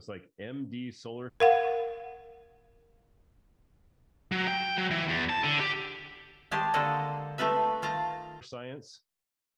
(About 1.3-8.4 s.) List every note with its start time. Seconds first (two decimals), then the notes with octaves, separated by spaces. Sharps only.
1.40 A#4 F5 F#5
4.32 F#3
4.47 G5
4.78 F#3
4.91 E3
5.08 E2
5.29 A5
5.44 D3
5.60 G4
6.51 D#3 G#3 G4 G#4 C5 A5
6.74 D3 G#3 A#3 A4 C5 D#5
7.38 A3 D#4 F4 B4 E5
7.82 D#3 F4 A5 A#5